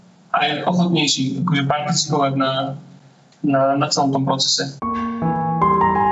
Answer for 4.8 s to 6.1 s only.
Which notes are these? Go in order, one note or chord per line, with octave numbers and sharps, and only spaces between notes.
A#3 C#6
E3
G3 C6
A#5
G#5